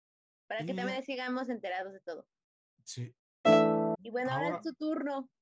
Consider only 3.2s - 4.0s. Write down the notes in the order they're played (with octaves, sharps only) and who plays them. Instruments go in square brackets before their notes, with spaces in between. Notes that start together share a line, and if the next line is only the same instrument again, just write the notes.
[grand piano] E3 A3 D4 [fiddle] E5